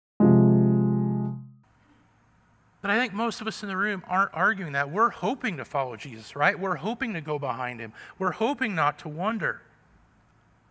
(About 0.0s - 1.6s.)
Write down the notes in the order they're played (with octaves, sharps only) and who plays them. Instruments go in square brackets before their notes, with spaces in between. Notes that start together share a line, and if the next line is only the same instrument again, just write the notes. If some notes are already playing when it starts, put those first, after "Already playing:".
[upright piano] C3 F3 G#3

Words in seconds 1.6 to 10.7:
But I think most of us in the room aren't arguing that. We're hoping to follow Jesus, right? We're hoping to go behind him. We're hoping not to wonder.